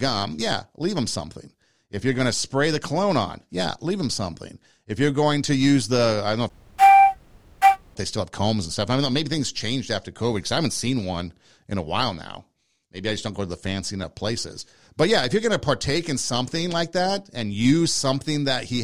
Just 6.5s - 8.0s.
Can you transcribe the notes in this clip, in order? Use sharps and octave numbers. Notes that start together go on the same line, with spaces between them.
G5
G5